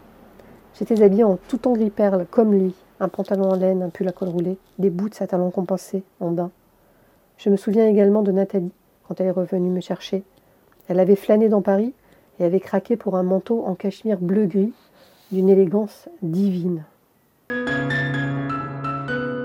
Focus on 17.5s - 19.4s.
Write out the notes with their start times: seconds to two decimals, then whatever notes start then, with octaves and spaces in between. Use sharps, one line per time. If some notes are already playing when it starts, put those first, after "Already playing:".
Already playing: B3 G#6
17.67 C#3 G#6
17.90 C#3 A6
18.14 C#3 G#6
18.37 C#3
18.49 E6
18.60 C#3
18.84 C#3 E6
19.08 B3 F#6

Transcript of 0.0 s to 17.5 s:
J'étais habillée en tout en gris perle, comme lui, un pantalon en laine, un pull à col roulé, des bouts de sa talon compensés, en daim. Je me souviens également de Nathalie, quand elle est revenue me chercher. Elle avait flâné dans Paris et avait craqué pour un manteau en cachemire bleu-gris d'une élégance divine.